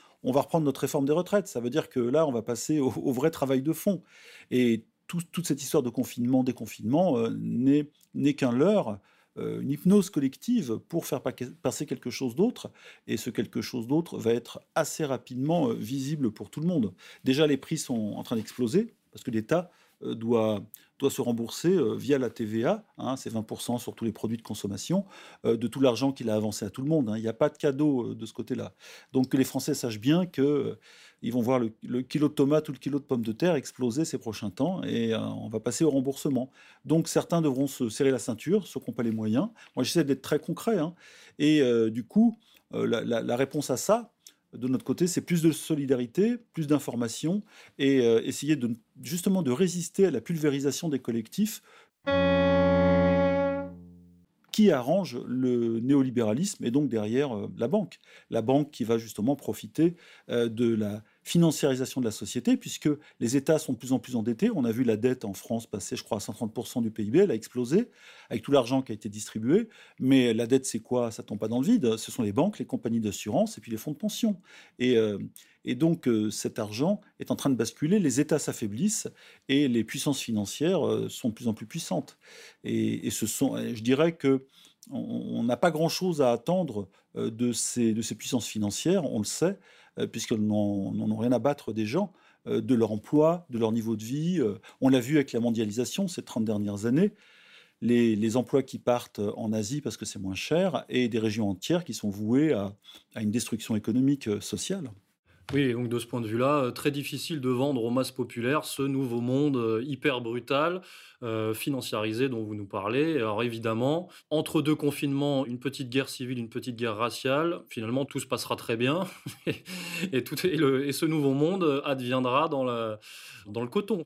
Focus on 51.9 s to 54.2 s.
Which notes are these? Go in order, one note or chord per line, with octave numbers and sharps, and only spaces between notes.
F2 C#4